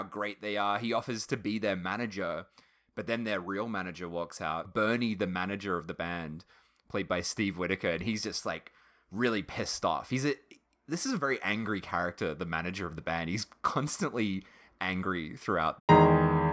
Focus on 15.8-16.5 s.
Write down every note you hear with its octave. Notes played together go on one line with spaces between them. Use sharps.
E2 D#3 G#3 A#5